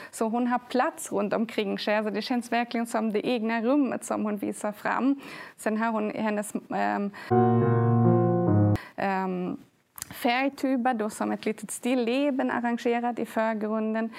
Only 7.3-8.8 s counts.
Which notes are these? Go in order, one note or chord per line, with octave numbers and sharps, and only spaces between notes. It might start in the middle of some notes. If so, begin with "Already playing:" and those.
Already playing: A#2 F#4
A#2
F3
G#2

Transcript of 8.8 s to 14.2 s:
ähm, färgtuber då som ett litet stilleben arrangerad i förgrunden.